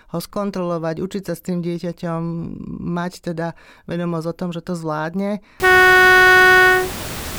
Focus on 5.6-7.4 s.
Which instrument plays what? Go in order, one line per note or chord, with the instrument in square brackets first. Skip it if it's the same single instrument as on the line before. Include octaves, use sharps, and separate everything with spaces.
[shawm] F#4